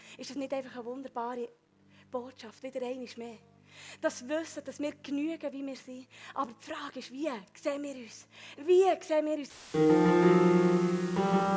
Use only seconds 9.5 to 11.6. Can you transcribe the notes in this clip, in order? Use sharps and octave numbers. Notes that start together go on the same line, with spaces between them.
D#3
F3
F3
F#3
G3
G3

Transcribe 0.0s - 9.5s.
Ist das nicht einfach eine wunderbare Botschaft? Wieder einmal mehr. Das Wissen, dass wir genügen, wie wir sind. Aber die Frage ist, wie sehen wir uns? Wie sehen wir uns?